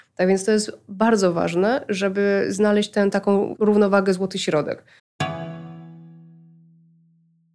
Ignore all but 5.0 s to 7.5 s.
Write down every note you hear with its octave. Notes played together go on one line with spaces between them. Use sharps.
E3 B3 B4 C#5